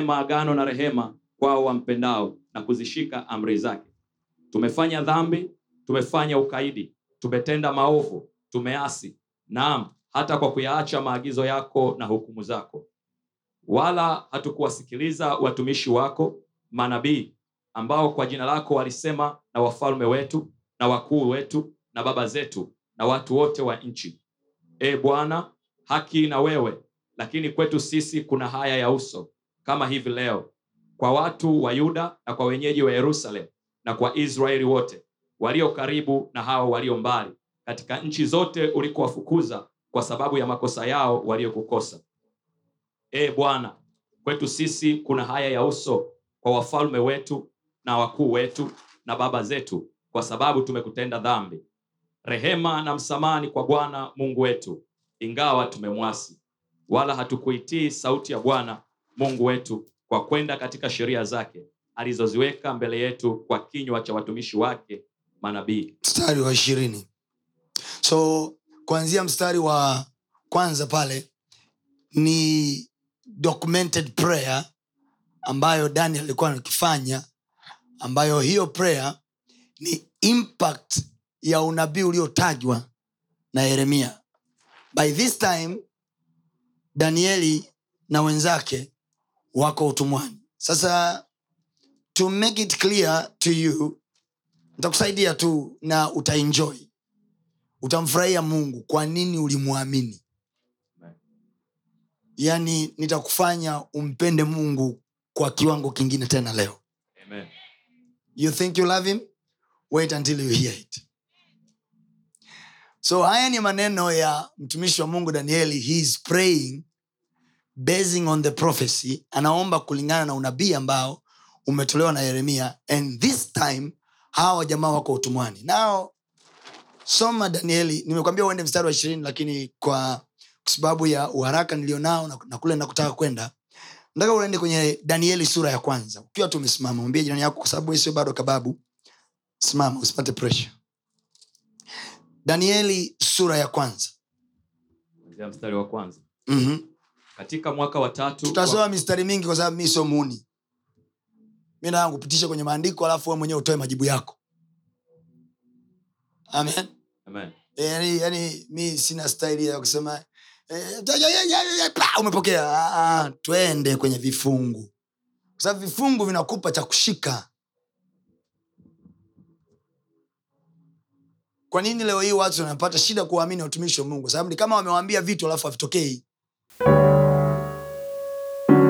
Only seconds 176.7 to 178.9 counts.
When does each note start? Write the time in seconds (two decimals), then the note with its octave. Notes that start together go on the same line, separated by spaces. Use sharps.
176.80 B4
176.86 D2 D3 G3 C#5
178.69 D3 F#3 C#4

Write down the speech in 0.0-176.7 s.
maagano na rehema kwao wampendao na kuzishika amri zake. Tumefanya dhambi, tumefanya ukaidi, tumetenda maovu, tumeasi, naam, hata kwa kuyaacha maagizo yako na hukumu zako wala hatukuwasikiliza watumishi wako manabii ambao kwa jina lako walisema na wafalme wetu na wakuu wetu na baba zetu na watu wote wa nchi e bwana haki na wewe lakini kwetu sisi kuna haya ya uso kama hivi leo kwa watu wa yuda na kwa wenyeji wa yerusalemu na kwa israeli wote walio karibu na hao walio mbali katika nchi zote ulikowafukuza kwa sababu ya makosa yao waliokukosa E Bwana, kwetu sisi kuna haya ya uso kwa wafalme wetu na wakuu wetu na baba zetu, kwa sababu tumekutenda dhambi. Rehema na msamani kwa Bwana Mungu wetu, ingawa tumemwasi wala hatukuitii sauti ya bwana mungu wetu kwa kwenda katika sheria zake alizoziweka mbele yetu kwa kinywa cha watumishi wake manabii. Mstari wa ishirini. So kuanzia mstari wa kwanza pale ni documented prayer ambayo daniel alikuwa anakifanya ambayo hiyo prayer ni impact ya unabii uliotajwa na yeremia. By this time danieli na wenzake wako utumwani. Sasa to make it clear to you nitakusaidia tu na utaenjoi utamfurahia mungu kwa nini ulimwamini? Yaani nitakufanya umpende mungu kwa kiwango kingine tena leo. Amen. you think you love him? Wait until you hear it so haya ni maneno ya mtumishi wa mungu danieli. He is praying basing on the prophecy. Anaomba kulingana na unabii ambao umetolewa na yeremia. And this time hawa jamaa wako utumwani. Nao soma danieli. Nimekwambia uende mstari wa ishirini lakini kwa sababu ya uharaka nilionao na, na kule nakutaka kwenda nataka uende kwenye danieli sura ya kwanza. Ukiwa tu umesimama mwambie jirani yako kwa sababu sio bado kababu simama usipate pressure danieli sura ya kwanza. Mstari wa kwanza. Mm-hmm. katika mwaka watatu tutasoma kwa... mistari mingi kwa sababu mi sio muni mi nataka kupitisha kwenye maandiko alafu we mwenyewe utoe majibu yako. Amen. Amen. yani, yani mi sina staili ya kusema eh, umepokea. Ah, ah, twende kwenye vifungu. Kwa sababu vifungu vinakupa cha kushika kwa nini leo hii watu wanapata shida kuwaamini watumishi wa mungu? Sababu ni kama wamewambia vitu alafu havitokei.